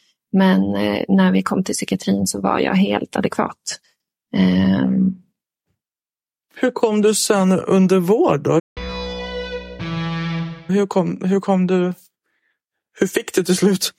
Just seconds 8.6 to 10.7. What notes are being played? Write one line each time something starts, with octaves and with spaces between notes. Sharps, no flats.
B1 B4
E3